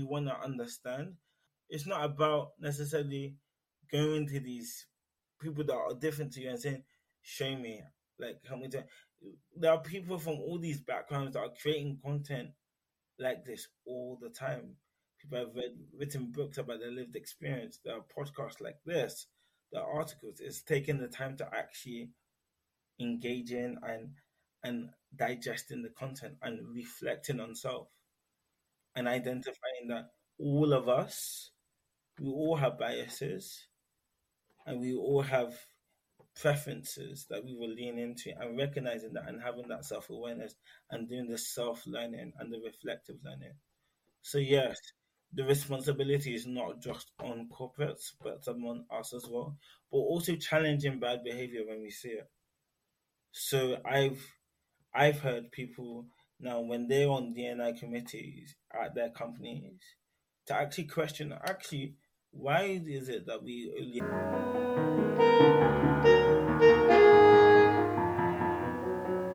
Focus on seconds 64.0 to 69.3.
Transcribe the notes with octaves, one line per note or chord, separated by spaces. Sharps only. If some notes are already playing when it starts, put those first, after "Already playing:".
Already playing: F#2 D#3 G#3
F#2
B3
B3
D#3
G#3
B3 A#4
D3
D2
D3
F#3 A#4
D#3
D#2
A#4
D#2
A#3 F4 G#4
G#2
G#2
G#2
F4
F2
F2
F2
B2
F#3
F#3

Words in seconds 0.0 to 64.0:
you want to understand. It's not about necessarily going to these people that are different to you and saying, "Show me." Like how many times there are people from all these backgrounds that are creating content like this all the time. People have read written books about their lived experience. There are podcasts like this. There are articles. It's taking the time to actually engage in and and digesting the content and reflecting on self and identifying that all of us we all have biases and we all have preferences that we will lean into and recognizing that and having that self awareness and doing the self learning and the reflective learning. So, yes, the responsibility is not just on corporates, but on us as well, but also challenging bad behavior when we see it. So, I've I've heard people now when they're on D&I committees at their companies to actually question actually why is it that we only